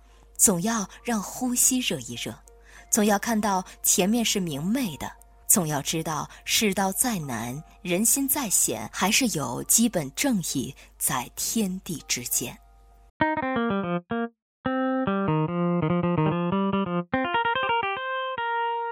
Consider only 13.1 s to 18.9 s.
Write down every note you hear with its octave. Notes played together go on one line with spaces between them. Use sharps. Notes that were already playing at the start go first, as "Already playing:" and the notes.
D#4
D#4
C4
A#3
G3
F3
A#3
C4
G3
D#3
F3
D#3
F3
F3
D#3
G3
F3
G3
G3
F3
C4
F4
A#4
A#4
C5
G4
A#4
G4
C5
A#4